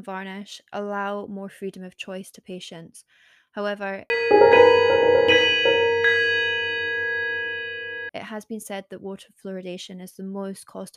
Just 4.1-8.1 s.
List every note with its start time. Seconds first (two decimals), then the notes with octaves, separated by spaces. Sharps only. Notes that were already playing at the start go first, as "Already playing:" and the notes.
Already playing: A#4 G#6 B6 D#7 F#7
4.31 G#4
4.41 A#4
4.52 B4 G#6 B6 D#7 F#7
4.90 A#4
5.03 B4
5.15 A#4
5.28 B4 G#6 B6 D#7 F#7
5.65 A#4
6.04 G#6 B6